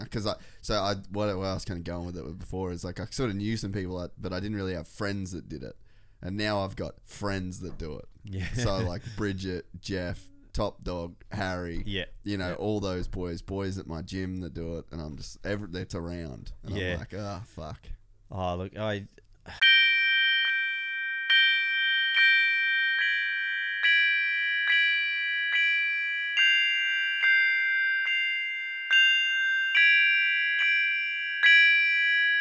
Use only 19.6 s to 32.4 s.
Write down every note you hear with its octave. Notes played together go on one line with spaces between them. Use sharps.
G6 A#6 D7 G7
G6 A#6 D7 G7
G6 A#6 D7 G7
G6 A#6 D7 G7
G#6 B6 D7 F#7
G#6 B6 D7 F#7
G#6 B6 D7 F#7
G#6 B6 D7 F#7
G6 C7 F7
G6 C7 F7
G6 C7 F7
G6 C7 F7
G#6 B6 D7 F#7
G#6 B6 D7 F#7
G#6 B6 D7 F#7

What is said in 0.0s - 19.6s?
Because I, so I, what, I was kind of going with it before is like I sort of knew some people, that, but I didn't really have friends that did it. And now I've got friends that do it. Yeah. So like Bridget, Jeff, Top Dog, Harry. Yeah. You know Yeah. all those boys, boys at my gym that do it, and I'm just every it's around, and Yeah. I'm like, ah, fuck. Oh, look, I